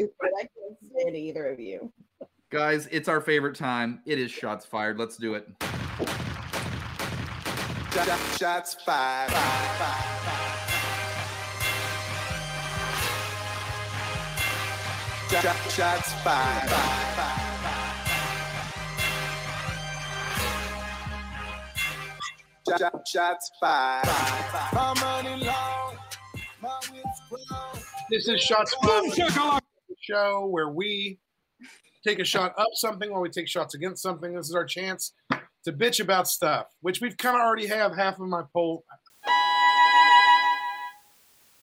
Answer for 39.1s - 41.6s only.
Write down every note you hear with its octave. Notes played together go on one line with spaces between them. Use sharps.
G#5 B5